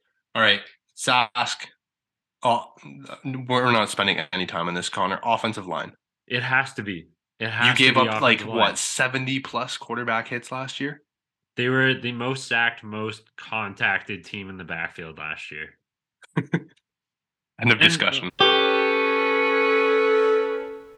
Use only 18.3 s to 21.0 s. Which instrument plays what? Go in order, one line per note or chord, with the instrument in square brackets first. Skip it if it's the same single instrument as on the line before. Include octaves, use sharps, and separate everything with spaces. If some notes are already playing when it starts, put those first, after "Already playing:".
[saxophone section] C#4 B4 [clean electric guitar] G4 [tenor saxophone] A4